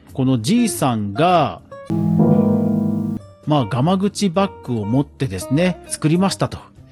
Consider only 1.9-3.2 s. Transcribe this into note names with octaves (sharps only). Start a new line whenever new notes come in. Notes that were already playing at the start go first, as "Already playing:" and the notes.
Already playing: G#2 E3 G#3
G#2 D#3 A#3 E4 B4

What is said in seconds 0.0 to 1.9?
この G さんが、